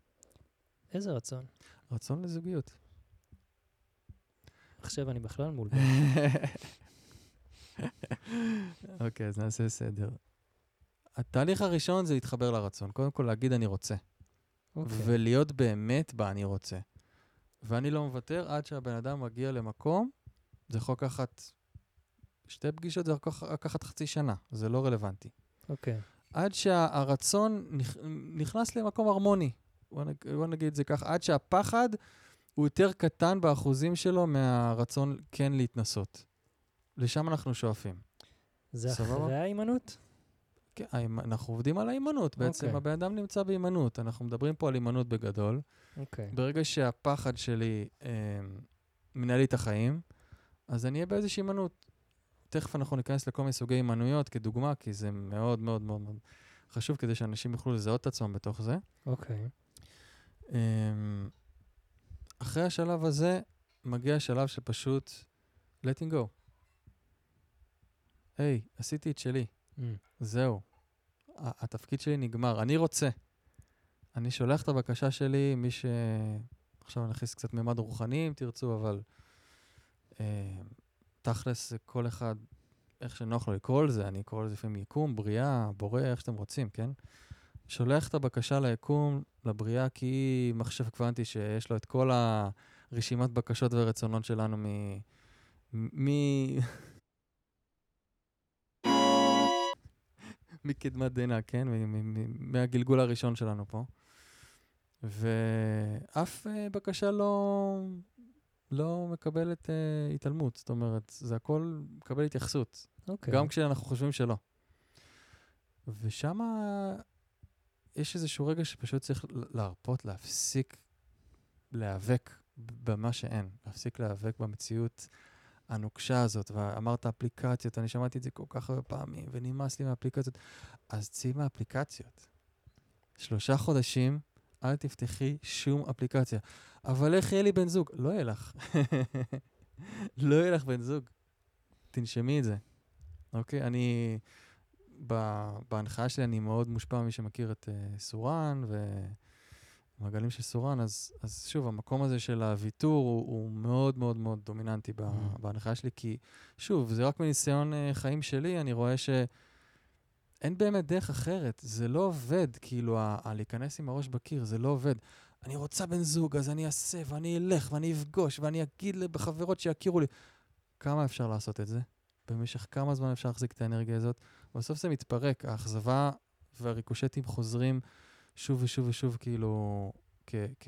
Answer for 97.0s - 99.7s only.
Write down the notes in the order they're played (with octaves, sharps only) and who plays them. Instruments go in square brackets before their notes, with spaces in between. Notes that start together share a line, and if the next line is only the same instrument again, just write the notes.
[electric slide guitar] A#2 G#3 [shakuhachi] C#4 [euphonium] F4 [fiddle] C#5 B5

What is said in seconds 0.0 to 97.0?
איזה רצון? רצון לזוגיות. עכשיו אני בכלל מול... אוקיי, אז נעשה סדר. התהליך הראשון זה להתחבר לרצון. קודם כל להגיד אני רוצה. Okay. אוקיי. ולהיות באמת ב"אני רוצה". ואני לא מוותר עד שהבן אדם מגיע למקום, זה יכול לקחת שתי פגישות זה לקח- לקחת חצי שנה, זה לא רלוונטי. אוקיי. עד שהרצון נכ... נכנס למקום הרמוני. בוא, נג... בוא נגיד את זה ככה, עד שהפחד הוא יותר קטן באחוזים שלו מהרצון כן להתנסות. לשם אנחנו שואפים. זה סבבה? אחרי ההימנעות? כן, אנחנו עובדים על ההימנעות. בעצם אוקיי. הבן אדם נמצא בהימנעות. אנחנו מדברים פה על הימנעות בגדול. אוקיי. ברגע שהפחד שלי אה, מנהל לי את החיים, אז אני אהיה באיזושהי הימנעות. תכף אנחנו ניכנס לכל מיני סוגי הימנעויות כדוגמה, כי זה מאוד מאוד מאוד מאוד חשוב כדי שאנשים יוכלו לזהות את עצמם בתוך זה. אוקיי. אמ, אחרי השלב הזה, מגיע השלב שפשוט letting go. היי, עשיתי את שלי, Mm. זהו. התפקיד שלי נגמר, אני רוצה. אני שולח את הבקשה שלי, מי ש... עכשיו אני נכניס קצת ממד רוחני אם תרצו, אבל אה, תכלס זה כל אחד, איך שנוח לו לקרוא לזה, אני קורא לזה לפעמים יקום, בריאה, בורא, איך שאתם רוצים, כן? שולח את הבקשה ליקום, לבריאה, כי היא מחשב קוונטי שיש לו את כל הרשימת בקשות ורצונות שלנו מ... מ...